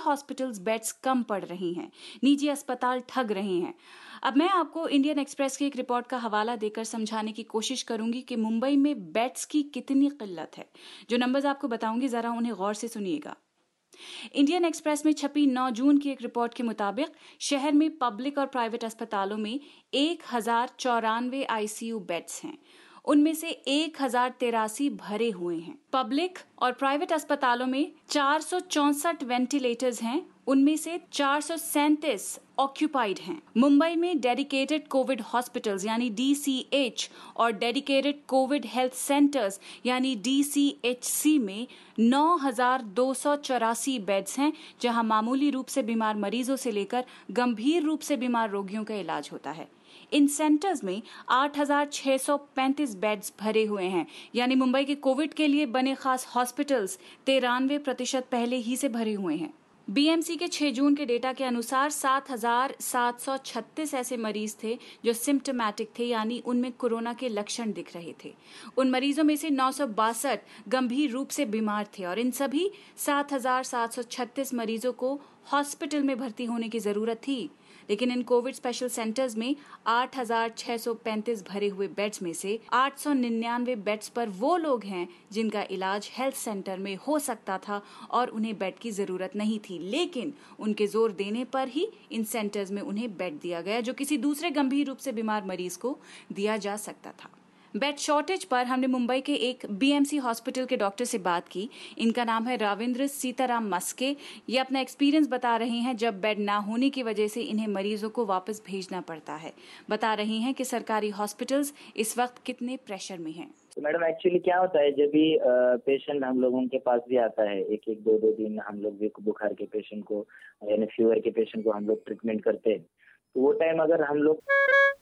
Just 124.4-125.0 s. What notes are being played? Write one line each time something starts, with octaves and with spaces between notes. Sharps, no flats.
C#5
C5
C#5